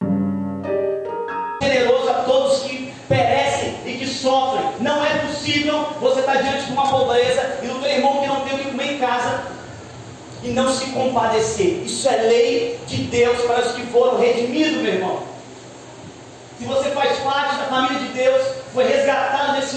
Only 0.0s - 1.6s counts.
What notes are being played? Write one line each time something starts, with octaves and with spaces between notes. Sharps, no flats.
G2 C#3
G4 G#4 D5 D#5
G#4 A#4
A#5 D#6 E6 G#6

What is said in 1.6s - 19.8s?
generoso a todos que perecem e que sofrem. Não é possível você estar diante de uma pobreza e do teu irmão que não tem o que comer em casa e não se compadecer. Isso é lei de Deus para os que foram redimidos, meu irmão. Se você faz parte da família de Deus, foi resgatado desse